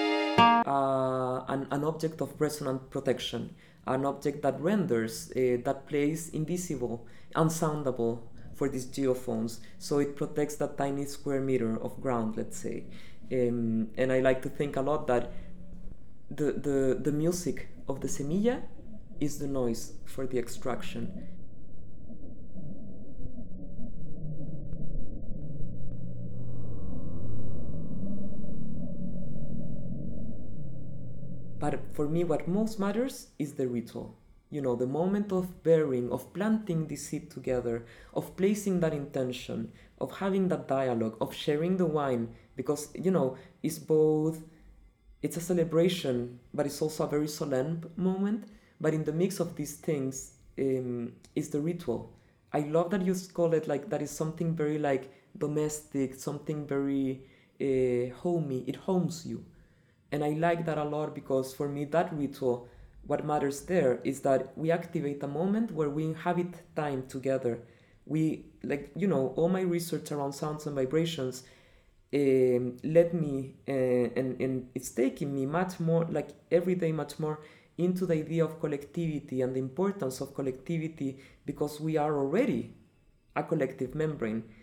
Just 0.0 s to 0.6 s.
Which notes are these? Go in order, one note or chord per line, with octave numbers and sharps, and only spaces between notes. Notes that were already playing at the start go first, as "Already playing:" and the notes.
Already playing: D#4 G#4 D5 F5
A#3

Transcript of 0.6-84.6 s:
uh, an, an object of resonant protection, an object that renders, uh, that plays invisible, unsoundable for these geophones. So it protects that tiny square meter of ground, let's say. Um, and I like to think a lot that the, the, the music of the semilla is the noise for the extraction. But for me, what most matters is the ritual. You know, the moment of bearing, of planting the seed together, of placing that intention, of having that dialogue, of sharing the wine, because, you know, it's both it's a celebration, but it's also a very solemn moment. But in the mix of these things um, is the ritual. I love that you call it like that is something very like domestic, something very uh, homey. It homes you, and I like that a lot because for me that ritual, what matters there is that we activate a moment where we inhabit time together. We like you know all my research around sounds and vibrations um, led me uh, and, and it's taking me much more like every day much more into the idea of collectivity and the importance of collectivity because we are already a collective membrane